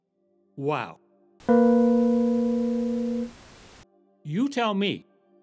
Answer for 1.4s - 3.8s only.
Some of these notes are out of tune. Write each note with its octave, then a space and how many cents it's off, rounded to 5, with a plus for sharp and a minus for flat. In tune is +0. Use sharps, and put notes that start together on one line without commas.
A#3 +0 B4 +0